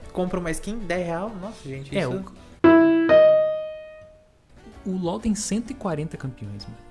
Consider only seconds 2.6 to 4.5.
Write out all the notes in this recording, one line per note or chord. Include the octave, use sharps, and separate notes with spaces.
E4
D#5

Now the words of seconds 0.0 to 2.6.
compra uma skin, 10 real. Nossa, gente, É, isso...